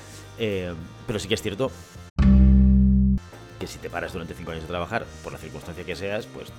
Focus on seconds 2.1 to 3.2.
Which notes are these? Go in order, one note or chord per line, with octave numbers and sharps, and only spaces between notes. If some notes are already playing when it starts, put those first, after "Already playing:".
C2 G3